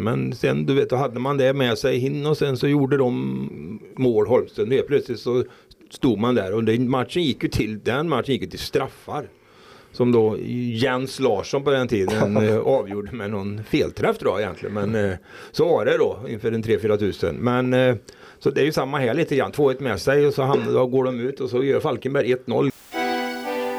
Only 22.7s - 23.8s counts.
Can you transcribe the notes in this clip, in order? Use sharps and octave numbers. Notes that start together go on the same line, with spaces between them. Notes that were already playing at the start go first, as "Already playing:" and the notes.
B3 E4 G4 F#5
B3 D4 G4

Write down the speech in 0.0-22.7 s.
Men sen du vet, då hade man det med sig in och sen så gjorde de mål Holmsund. Helt plötsligt så stod man där och den matchen gick ju till, den matchen gick ju till straffar. Som då Jens Larsson på den tiden eh, avgjorde med någon felträff tror jag egentligen. Men eh, så var det då inför en 3-4 tusen. Men eh, så det är ju samma här lite grann. 2-1 med sig och så hamnar, då går de ut och så gör Falkenberg 1-0.